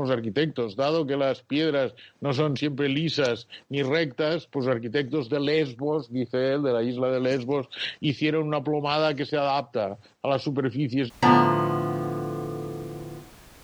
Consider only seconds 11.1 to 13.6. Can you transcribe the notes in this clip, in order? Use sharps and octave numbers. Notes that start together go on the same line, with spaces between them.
A2 D3 F3 B3 A#5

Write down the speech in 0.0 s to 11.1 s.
los arquitectos, dado que las piedras no son siempre lisas ni rectas, pues arquitectos de Lesbos, dice él, de la isla de Lesbos, hicieron una plomada que se adapta a las superficies